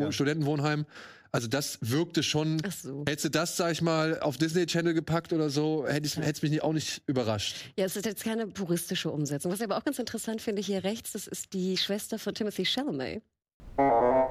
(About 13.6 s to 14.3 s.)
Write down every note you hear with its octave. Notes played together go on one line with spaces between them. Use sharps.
C#3
A#2
B2
C3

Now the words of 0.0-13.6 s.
ja. Studentenwohnheim. Also das wirkte schon. Ach so. Hättest du das, sag ich mal, auf Disney Channel gepackt oder so, hätte ich hätte mich nicht, auch nicht überrascht. Ja, es ist jetzt keine puristische Umsetzung. Was ich aber auch ganz interessant finde, hier rechts, das ist die Schwester von Timothy Chalamet.